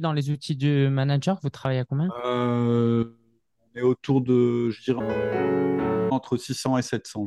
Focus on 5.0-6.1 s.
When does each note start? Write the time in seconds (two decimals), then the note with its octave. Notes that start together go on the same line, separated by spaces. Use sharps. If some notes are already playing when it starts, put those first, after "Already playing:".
Already playing: A2 G#3 C#5
5.09 B4
5.32 C#3 F#3 A3 F#4
5.79 A2 F#3 A3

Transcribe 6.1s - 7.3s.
entre 600 et 700,